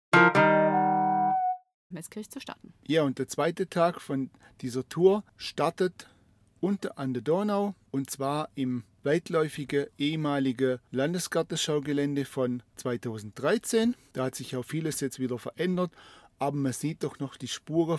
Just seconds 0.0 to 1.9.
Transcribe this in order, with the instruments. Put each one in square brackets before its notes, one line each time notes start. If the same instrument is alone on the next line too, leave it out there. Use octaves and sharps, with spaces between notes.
[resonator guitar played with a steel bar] F3 A#4 [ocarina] E4
[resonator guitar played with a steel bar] D#3 G3 [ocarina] D#5
[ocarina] F#5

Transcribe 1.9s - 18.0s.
Meßkirch zu starten. Ja, und der zweite Tag von dieser Tour startet unter an der Donau und zwar im weitläufige ehemalige Landesgartenschaugelände von 2013. Da hat sich auch vieles jetzt wieder verändert aber man sieht doch noch die Spuren